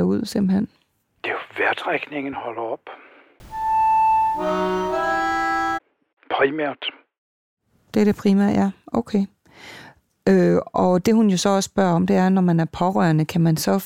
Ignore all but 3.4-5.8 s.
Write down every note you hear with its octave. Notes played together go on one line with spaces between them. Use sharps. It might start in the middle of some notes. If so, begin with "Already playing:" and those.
A5
F#3 D#4
E4 G4 E5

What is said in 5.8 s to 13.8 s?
Primært. Det er det primære, ja. Okay. Øh, og det hun jo så også spørger om, det er, når man er pårørende, kan man så